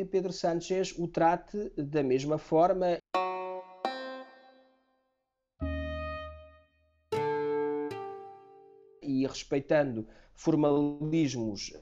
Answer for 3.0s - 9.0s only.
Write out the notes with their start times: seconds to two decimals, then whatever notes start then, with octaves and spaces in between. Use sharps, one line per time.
3.14 F#3
3.85 C4
5.61 D#2 C#4 D#5
7.12 D3 D4 A4
7.91 G4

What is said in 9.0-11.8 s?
e respeitando formalismos